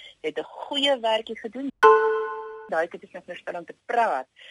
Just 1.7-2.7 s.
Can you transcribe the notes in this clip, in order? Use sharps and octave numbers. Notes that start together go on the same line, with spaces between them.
A4 A5 C6 F#6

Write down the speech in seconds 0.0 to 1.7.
Jy het 'n goeie werkie gedoen.